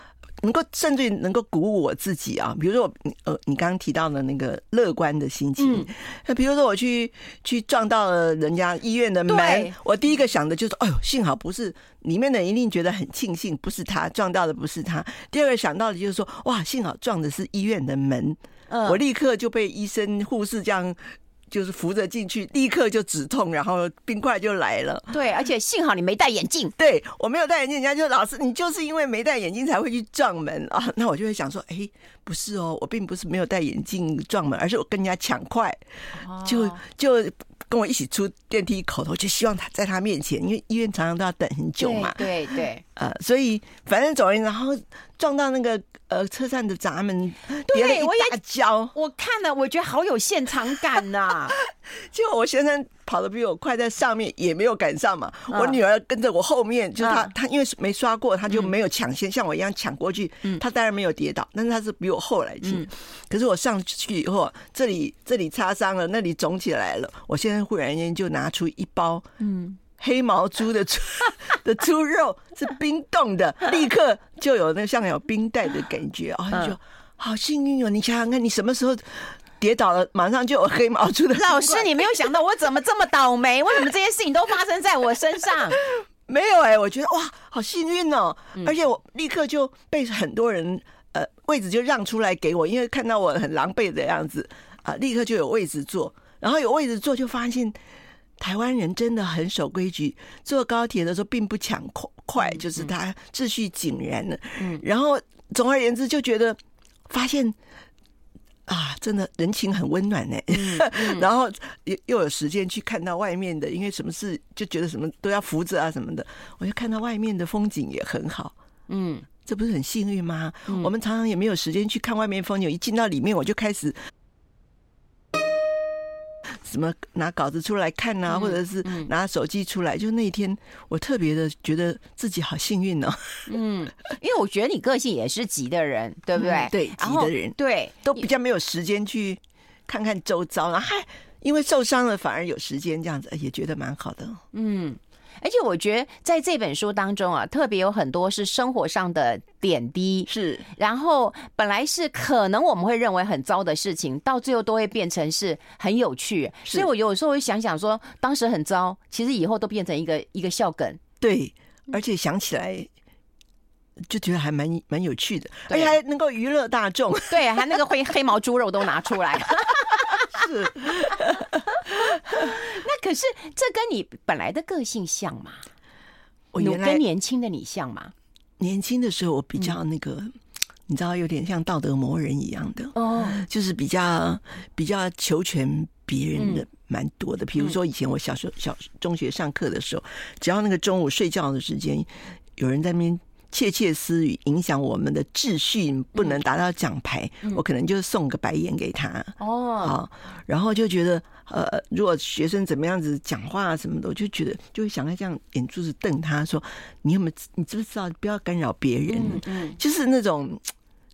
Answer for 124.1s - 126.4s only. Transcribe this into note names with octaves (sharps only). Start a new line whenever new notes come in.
D#5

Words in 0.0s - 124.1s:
能够甚至于能够鼓舞我自己啊，比如说我呃，你刚刚提到的那个乐观的心情，那、嗯、比如说我去去撞到了人家医院的门，我第一个想的就是，哎呦，幸好不是里面的人一定觉得很庆幸，不是他撞到的，不是他。第二个想到的就是说，哇，幸好撞的是医院的门，嗯、我立刻就被医生护士这样。就是扶着进去，立刻就止痛，然后冰块就来了。对，而且幸好你没戴眼镜。对，我没有戴眼镜，人家就老师，你就是因为没戴眼镜才会去撞门啊。那我就会想说，哎，不是哦，我并不是没有戴眼镜撞门，而是我跟人家抢快，就就跟我一起出电梯口头，就希望他在他面前，因为医院常常都要等很久嘛。对对。对呃，所以反正走人，然后撞到那个呃车站的闸门，跌了一大跤。我看了，我觉得好有现场感呐、啊。结果我先生跑得比我快，在上面也没有赶上嘛。我女儿跟着我后面，就是她，她因为没刷过，她就没有抢先，像我一样抢过去。她当然没有跌倒，但是她是比我后来进。可是我上去以后，这里这里擦伤了，那里肿起来了。我现在忽然间就拿出一包，嗯。黑毛猪的猪的猪肉是冰冻的，立刻就有那像有冰袋的感觉啊！你就好幸运哦！你想想看，你什么时候跌倒了，马上就有黑毛猪的。老师，你没有想到我怎么这么倒霉？为什么这些事情都发生在我身上？没有哎、欸，我觉得哇，好幸运哦！而且我立刻就被很多人呃位置就让出来给我，因为看到我很狼狈的样子啊，立刻就有位置坐，然后有位置坐就发现。台湾人真的很守规矩，坐高铁的时候并不抢快，就是他秩序井然的。嗯，然后总而言之，就觉得发现啊，真的人情很温暖呢。嗯嗯、 然后又又有时间去看到外面的，因为什么事就觉得什么都要扶着啊什么的，我就看到外面的风景也很好。嗯。这不是很幸运吗？嗯、我们常常也没有时间去看外面风景，一进到里面我就开始